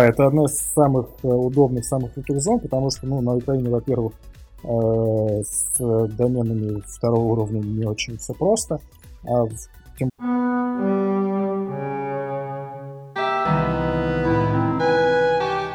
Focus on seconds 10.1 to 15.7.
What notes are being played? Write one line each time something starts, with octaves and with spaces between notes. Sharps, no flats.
B3
G3
C#3
A#3 G4 E5
C2 D#3 E3 B3
C#2 A2 E4
C4 A#4
B4 G#5
G4 A5 C#6